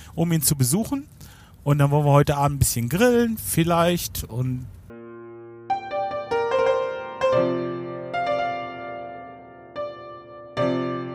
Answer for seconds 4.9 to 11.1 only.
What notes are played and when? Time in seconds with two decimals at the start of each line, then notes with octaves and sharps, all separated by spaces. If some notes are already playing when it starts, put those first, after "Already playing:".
Already playing: A#2
5.70 G5
5.91 D5
6.11 D5
6.31 A#4
6.51 C5
6.59 A#4
6.66 C5
7.21 C5
7.32 C3 F3 D5
8.14 F5
8.26 D5
8.38 F5
9.76 D5
10.57 C3 F3 D5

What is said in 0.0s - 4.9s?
um ihn zu besuchen. Und dann wollen wir heute Abend ein bisschen grillen, vielleicht, und